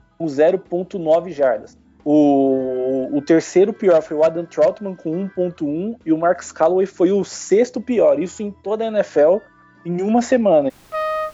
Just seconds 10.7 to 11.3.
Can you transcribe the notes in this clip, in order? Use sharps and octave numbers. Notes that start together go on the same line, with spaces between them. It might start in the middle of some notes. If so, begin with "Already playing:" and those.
D#5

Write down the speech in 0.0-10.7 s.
com 0.9 jardas. O, o, terceiro pior foi o Adam Troutman com 1.1 e o Marcus Calloway foi o sexto pior, isso em toda a NFL em uma semana.